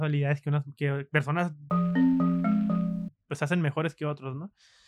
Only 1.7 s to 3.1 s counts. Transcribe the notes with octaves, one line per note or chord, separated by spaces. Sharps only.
F3
C4
F3
G#3
F3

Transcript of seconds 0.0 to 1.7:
habilidades que, unas, que personas